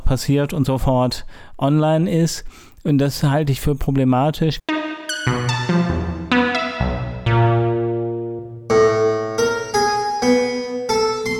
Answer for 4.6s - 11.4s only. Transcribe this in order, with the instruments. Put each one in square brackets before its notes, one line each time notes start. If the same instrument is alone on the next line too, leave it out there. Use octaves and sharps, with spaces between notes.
[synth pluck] D#4
F#6
B2
A5
F3
E2
B3
E5
B1
[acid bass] A#2
[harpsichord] A2
A#4
G#4
B3
A4
C6